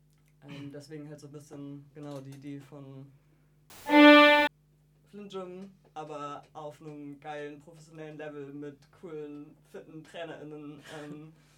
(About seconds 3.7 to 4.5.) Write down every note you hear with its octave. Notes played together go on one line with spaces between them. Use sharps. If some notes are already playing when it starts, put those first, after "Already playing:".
D4